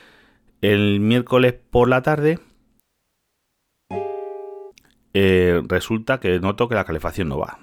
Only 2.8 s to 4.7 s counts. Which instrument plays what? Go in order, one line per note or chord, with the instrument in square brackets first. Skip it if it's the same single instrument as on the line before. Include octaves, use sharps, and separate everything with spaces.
[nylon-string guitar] G4 G#4 D#5 F5 G#5